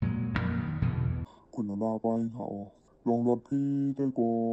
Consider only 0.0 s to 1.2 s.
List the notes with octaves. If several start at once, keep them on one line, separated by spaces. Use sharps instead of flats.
A#2 F#3 G#3
A1 F2 A#2
D#3
E2 B2 D3 E3